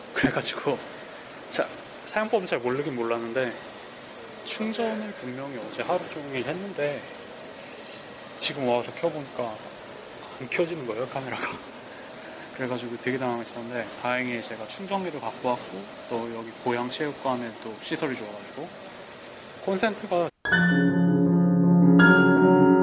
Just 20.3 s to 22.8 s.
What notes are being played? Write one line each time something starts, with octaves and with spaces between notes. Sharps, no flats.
G#6
F3 F#6 A6
C#3
F3
C#3
F3
C#3
F3
C#3
F#3 F6 G#6
C#3
F#3
C#3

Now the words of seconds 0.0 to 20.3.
그래가지고 자 사용법은 잘 모르긴 몰랐는데 충전을 분명히 어제 하루 종일 했는데 지금 와서 켜보니까 안 켜지는 거예요 카메라가. 그래가지고 되게 당황했었는데 다행히 제가 충전기도 갖고 왔고 또 여기 고향 체육관에 또 시설이 좋아가지고 콘센트가